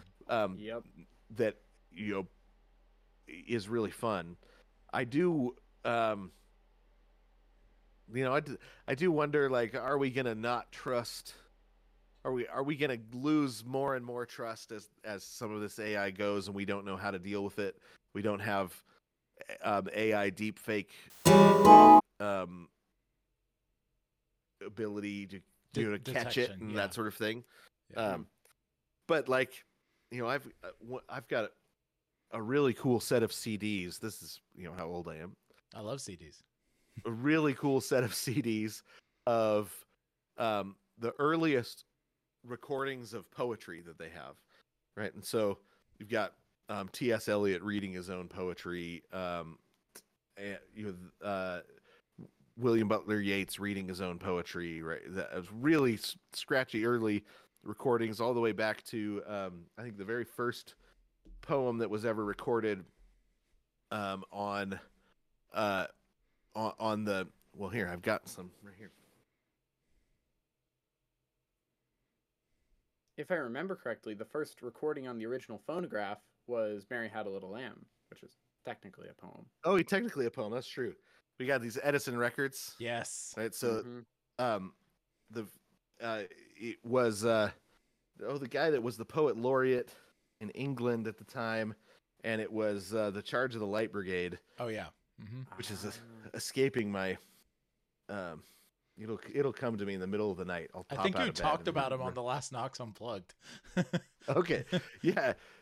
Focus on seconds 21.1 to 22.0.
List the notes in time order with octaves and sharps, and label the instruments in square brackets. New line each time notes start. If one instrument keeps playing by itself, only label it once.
[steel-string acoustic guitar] E3 F3 G3 [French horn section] G#3 C#5 [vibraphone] B5
[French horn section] B2 A3 [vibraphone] D#4 G#5 C6 [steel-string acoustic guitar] B4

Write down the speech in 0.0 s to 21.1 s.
um, Yep. that you know is really fun. I do, um, you know, I do, I do wonder like, are we gonna not trust? Are we are we gonna lose more and more trust as as some of this AI goes, and we don't know how to deal with it? We don't have um, AI deepfake